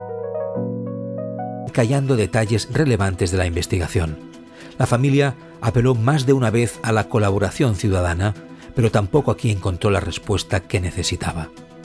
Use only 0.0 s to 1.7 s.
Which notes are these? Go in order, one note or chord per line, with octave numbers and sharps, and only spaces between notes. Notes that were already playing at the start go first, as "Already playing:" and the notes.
Already playing: G#2 F#3 B4 D#5 F#5 A#5
A#4
B4
C#5
D#5
C#5
A#2 F#3 A#3 C#4 B4
C#5
D#5
F#5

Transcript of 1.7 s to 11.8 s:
callando detalles relevantes de la investigación. La familia apeló más de una vez a la colaboración ciudadana, pero tampoco aquí encontró la respuesta que necesitaba.